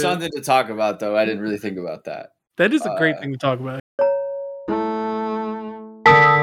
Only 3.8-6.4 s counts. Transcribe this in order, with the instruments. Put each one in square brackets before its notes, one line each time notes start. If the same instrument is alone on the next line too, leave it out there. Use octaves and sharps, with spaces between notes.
[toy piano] C#5 A#5
[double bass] A3 [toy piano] E4
[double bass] D3 [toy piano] A#4 [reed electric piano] A5 [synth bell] D#6 E6 B6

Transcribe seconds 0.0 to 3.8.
something to talk about, though. I didn't really think about that. That is a great uh, thing to talk about.